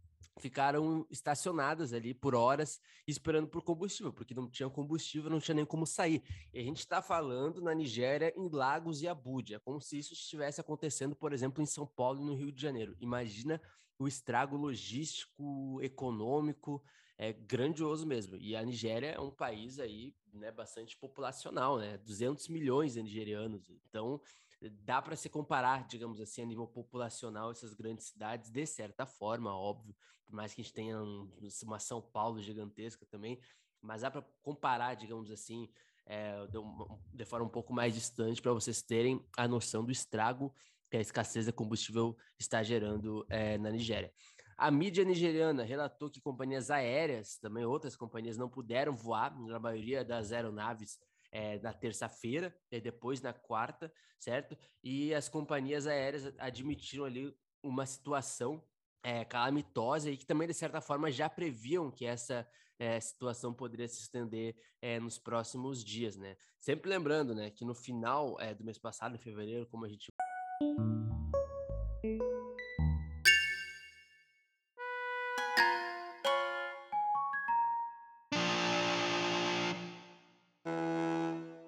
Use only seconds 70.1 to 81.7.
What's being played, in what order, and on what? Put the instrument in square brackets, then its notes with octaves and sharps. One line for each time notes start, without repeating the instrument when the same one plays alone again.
[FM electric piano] F#5
D4
A2
D#2
C#5
G#1
A3
B4
B6
D#2
[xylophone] G6 A6 C#7 F7
[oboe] B4
[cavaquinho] G#5
[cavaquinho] F4 [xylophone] A#5 G#6 A#6
[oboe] F4 [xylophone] C#5 [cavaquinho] G#5 B5 C#6
[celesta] G#5
C#6
G#6
A#5
[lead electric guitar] F3 D4
[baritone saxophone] E3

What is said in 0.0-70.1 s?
ficaram estacionadas ali por horas esperando por combustível, porque não tinha combustível, não tinha nem como sair. E a gente está falando na Nigéria, em Lagos e Abuja, como se isso estivesse acontecendo, por exemplo, em São Paulo e no Rio de Janeiro. Imagina o estrago logístico, econômico, é grandioso mesmo. E a Nigéria é um país aí, né, bastante populacional, né? 200 milhões de nigerianos. Então, dá para se comparar, digamos assim, a nível populacional, essas grandes cidades, de certa forma, óbvio, por mais que a gente tenha uma São Paulo gigantesca também, mas dá para comparar, digamos assim, é, de forma um pouco mais distante, para vocês terem a noção do estrago que a escassez de combustível está gerando é, na Nigéria. A mídia nigeriana relatou que companhias aéreas, também outras companhias, não puderam voar, na maioria das aeronaves é, na terça-feira, e depois na quarta, certo? E as companhias aéreas admitiram ali uma situação é, calamitosa e que também, de certa forma, já previam que essa é, situação poderia se estender é, nos próximos dias, né? Sempre lembrando, né, que no final é, do mês passado, em fevereiro, como a gente